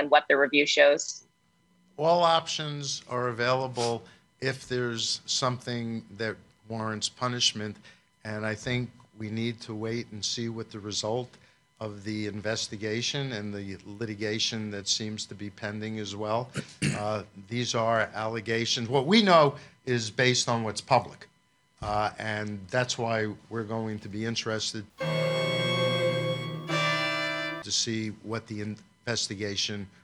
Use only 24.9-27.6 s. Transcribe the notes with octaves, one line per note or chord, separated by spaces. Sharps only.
D#2 B2 F3 C5 C#6
D#3 C4 E4 D5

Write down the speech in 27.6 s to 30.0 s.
to see what the investigation